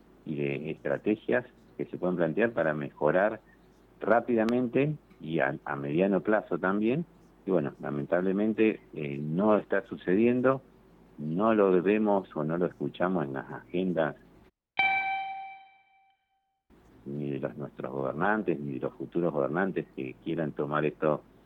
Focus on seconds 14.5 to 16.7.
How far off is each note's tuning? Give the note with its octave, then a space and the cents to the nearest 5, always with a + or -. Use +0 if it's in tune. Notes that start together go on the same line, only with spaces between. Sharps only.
G5 -15